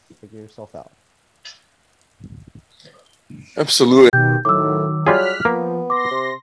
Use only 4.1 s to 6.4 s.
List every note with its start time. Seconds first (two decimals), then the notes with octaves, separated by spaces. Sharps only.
4.13 B2 D#3 G4 G6
4.45 A2 D#3 F#3 D6 E6
5.07 F#3 G3 F4 G#4 F6 F#6 B6
5.45 F3 A#3 B3
5.90 C6 D6 A#6
6.11 C3